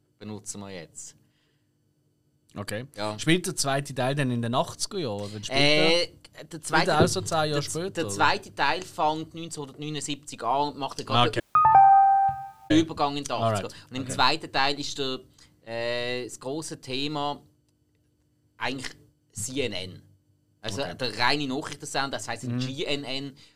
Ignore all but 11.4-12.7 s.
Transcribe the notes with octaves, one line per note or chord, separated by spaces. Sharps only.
D#6
A5
G5